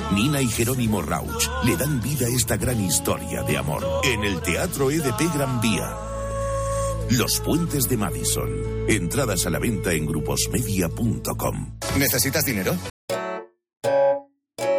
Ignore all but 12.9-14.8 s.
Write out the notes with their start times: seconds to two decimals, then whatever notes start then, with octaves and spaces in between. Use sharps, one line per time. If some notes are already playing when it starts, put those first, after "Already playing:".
13.09 F#3 A3 E4
13.84 C#3 G3 C#4
14.58 F#3 C#4 E4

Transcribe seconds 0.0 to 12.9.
Nina y Jerónimo Rauch le dan vida a esta gran historia de amor en el Teatro EDP Gran Vía. Los Puentes de Madison. Entradas a la venta en gruposmedia.com. ¿Necesitas dinero?